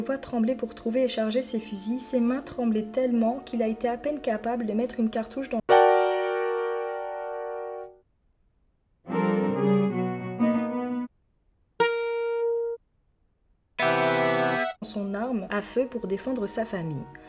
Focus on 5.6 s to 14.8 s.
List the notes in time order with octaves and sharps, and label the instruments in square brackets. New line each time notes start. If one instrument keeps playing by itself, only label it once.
[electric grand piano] F#4 A#4 D5 F#5 G5 A5
[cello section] F3 G3 C4 D4 A4 A#4
C#3 G3 G#4
B2 F#3 F#4
A#3 B3 D#4
B3
[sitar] A#4
[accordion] C3 E3 [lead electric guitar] B3 G4 [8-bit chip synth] E5 F#5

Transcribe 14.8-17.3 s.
son arme à feu pour défendre sa famille.